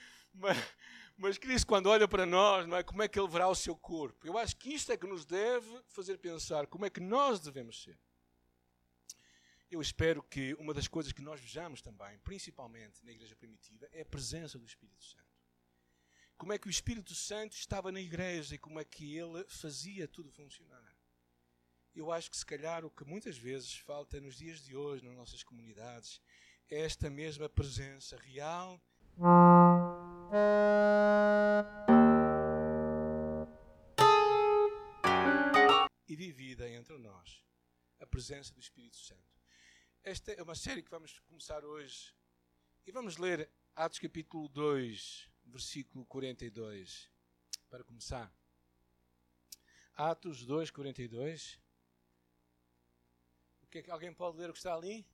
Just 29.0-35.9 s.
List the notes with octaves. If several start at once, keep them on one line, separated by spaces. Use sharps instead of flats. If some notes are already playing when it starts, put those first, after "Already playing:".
F3
G#3
D#2 E6
G#4 A4
F#2 F#4 G4 D5 G#5 D6
C#4 D4 F#6
G#3 F#5 D6 D#6 A#6
A#4 G5 G#5 A#5 C#6 D6 E6 F7